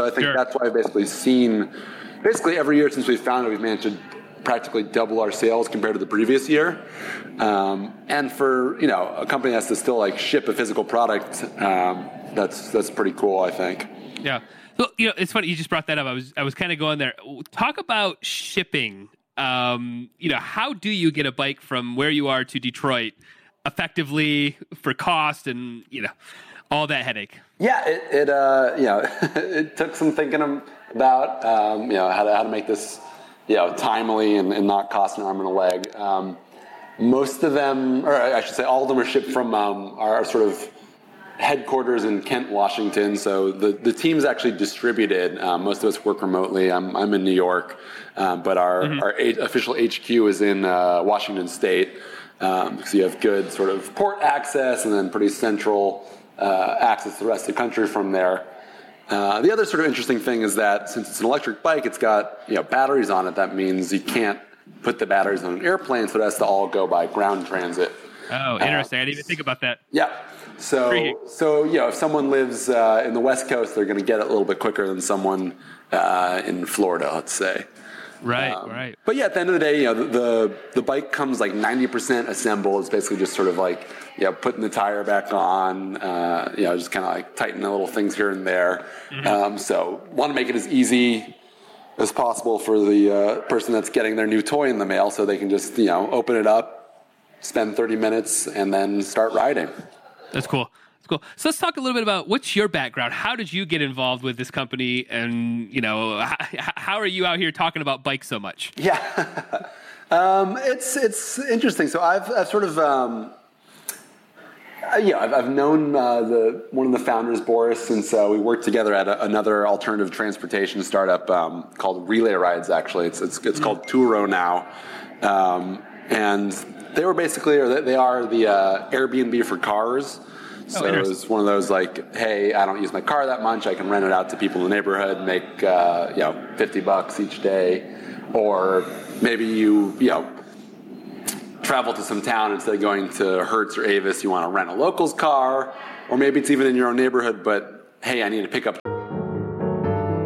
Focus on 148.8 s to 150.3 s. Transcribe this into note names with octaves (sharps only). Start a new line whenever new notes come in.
G#2 A#4
D#3 F#3 A3
G#2
D#3 F#3 A3
G2 A4
E3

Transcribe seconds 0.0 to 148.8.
I think Sure. that's why I've basically seen basically every year since we found it, we've managed to practically double our sales compared to the previous year. Um, and for you know a company that has to still like ship a physical product, um, that's that's pretty cool. I think. Yeah. So, you know, it's funny you just brought that up. I was I was kind of going there. Talk about shipping. Um, you know, how do you get a bike from where you are to Detroit effectively for cost and you know all that headache? Yeah, it, it uh, you know, it took some thinking about, um, you know, how to, how to make this, you know, timely and, and not cost an arm and a leg. Um, most of them, or I should say, all of them are shipped from um, our sort of headquarters in Kent, Washington. So the, the team's actually distributed. Um, most of us work remotely. I'm, I'm in New York, um, but our, our a- official HQ is in uh, Washington State. Um, so you have good sort of port access and then pretty central uh, access to the rest of the country from there. Uh, the other sort of interesting thing is that since it's an electric bike, it's got you know batteries on it. That means you can't put the batteries on an airplane, so it has to all go by ground transit. Oh, interesting. I didn't even think about that. Yeah. So, so you know, if someone lives uh, in the West Coast, they're going to get it a little bit quicker than someone uh, in Florida, let's say. Right, Um, right. But yeah, at the end of the day, you know, the the, the bike comes like ninety percent assembled. It's basically just sort of like you know, putting the tire back on. Uh, you know, just kind of like tightening the little things here and there. Mm-hmm. Um, so, want to make it as easy as possible for the uh, person that's getting their new toy in the mail, so they can just you know open it up, spend thirty minutes, and then start riding. That's cool. Cool. So let's talk a little bit about what's your background. How did you get involved with this company, and you know, how, how are you out here talking about bikes so much? Yeah, um, it's it's interesting. So I've I've sort of um, uh, yeah I've, I've known uh, the one of the founders Boris since uh, we worked together at a, another alternative transportation startup um, called Relay Rides. Actually, it's it's, it's called Turo now, um, and they were basically or they, they are the uh, Airbnb for cars. So it was one of those like, hey, I don't use my car that much. I can rent it out to people in the neighborhood, make uh, you know fifty bucks each day, or maybe you you know travel to some town instead of going to Hertz or Avis. You want to rent a locals car, or maybe it's even in your own neighborhood. But hey, I need a pickup